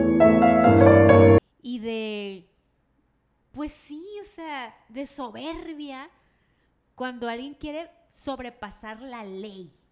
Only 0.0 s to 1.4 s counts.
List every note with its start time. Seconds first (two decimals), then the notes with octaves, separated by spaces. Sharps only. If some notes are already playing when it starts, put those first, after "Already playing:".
Already playing: E2 E3 A3 C#5
0.20 E2 E3 A3 E5
0.42 F5
0.64 G2 E3 A#3 F5
0.81 C#5
0.86 D5
1.09 G2 E3 A#3 C#5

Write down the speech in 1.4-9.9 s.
y de, pues sí, o sea, de soberbia cuando alguien quiere sobrepasar la ley.